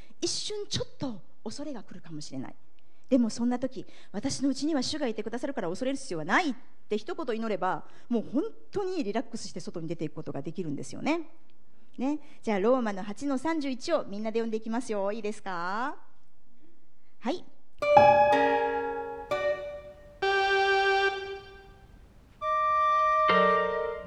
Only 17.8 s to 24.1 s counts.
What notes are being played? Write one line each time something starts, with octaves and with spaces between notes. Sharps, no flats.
D5
G#5
C#4 G#4 A#4
F#4 D5
G4
D#5 D6
F#3 A4 A#4 C5 D5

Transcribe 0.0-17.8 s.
一瞬ちょっと恐れが来るかもしれない。でもそんな時私のうちには主がいてくださるから恐れる必要はないって一言祈ればもう本当にリラックスして外に出ていくことができるんですよね。ね。じゃあローマの8の31をみんなで読んでいきますよ。いいですか？はい。